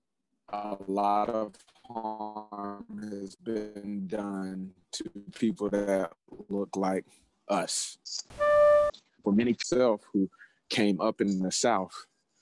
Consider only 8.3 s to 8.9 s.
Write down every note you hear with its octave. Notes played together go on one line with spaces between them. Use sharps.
D5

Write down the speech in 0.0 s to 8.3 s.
a lot of harm has been done to people that look like us